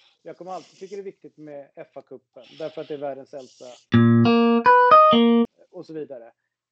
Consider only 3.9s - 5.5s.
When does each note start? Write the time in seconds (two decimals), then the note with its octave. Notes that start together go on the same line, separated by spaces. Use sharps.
3.94 A#2
4.25 A#3
4.66 B4
4.91 D#5
5.13 A#3